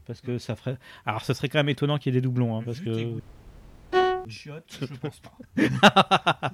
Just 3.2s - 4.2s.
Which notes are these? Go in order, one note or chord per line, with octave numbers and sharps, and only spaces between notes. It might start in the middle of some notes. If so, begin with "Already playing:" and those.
F#4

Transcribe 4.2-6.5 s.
de chiottes, je pense pas.